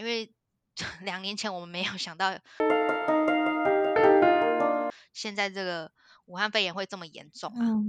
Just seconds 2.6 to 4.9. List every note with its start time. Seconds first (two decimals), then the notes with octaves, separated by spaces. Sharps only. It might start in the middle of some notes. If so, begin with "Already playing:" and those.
Already playing: D#4 A4
2.70 F5
2.89 F5
3.08 D#4
3.28 F5
3.46 F5
3.65 D#4 G4
3.84 F5
3.96 A4
4.03 D#4 G4
4.22 D#4 F4
4.41 A#3
4.60 D4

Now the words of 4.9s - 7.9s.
现在这个武汉肺炎会这么严重啊，